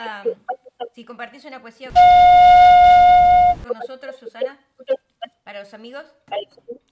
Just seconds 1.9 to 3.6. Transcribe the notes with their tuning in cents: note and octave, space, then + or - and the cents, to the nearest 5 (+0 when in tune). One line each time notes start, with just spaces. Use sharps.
F5 +45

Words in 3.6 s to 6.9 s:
con nosotros, Susana, para los amigos.